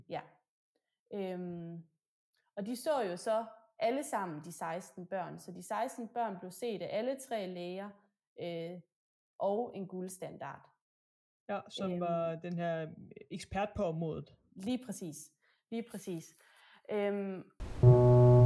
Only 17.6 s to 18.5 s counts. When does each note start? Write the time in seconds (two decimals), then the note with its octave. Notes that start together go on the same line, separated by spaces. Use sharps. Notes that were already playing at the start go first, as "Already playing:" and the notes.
17.83 B2